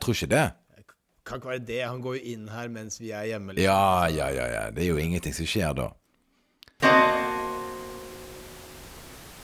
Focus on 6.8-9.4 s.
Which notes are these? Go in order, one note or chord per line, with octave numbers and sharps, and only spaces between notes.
A#3 C4 F#4 D#5 A5